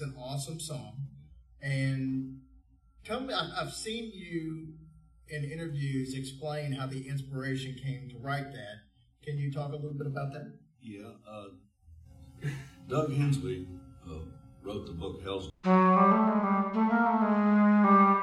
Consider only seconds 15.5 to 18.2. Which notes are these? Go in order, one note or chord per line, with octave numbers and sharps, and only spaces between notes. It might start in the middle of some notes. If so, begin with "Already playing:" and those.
F#3
G3
A3
G#3
G3
A3
A#3
A3
G#3
G3